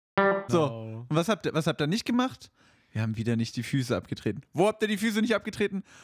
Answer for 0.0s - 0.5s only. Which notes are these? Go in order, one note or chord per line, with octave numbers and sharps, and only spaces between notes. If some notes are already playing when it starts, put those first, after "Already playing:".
G3